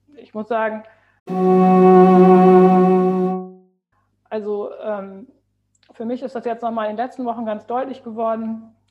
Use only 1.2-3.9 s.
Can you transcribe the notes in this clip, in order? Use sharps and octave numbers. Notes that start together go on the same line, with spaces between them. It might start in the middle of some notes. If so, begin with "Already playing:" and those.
F#3 F#4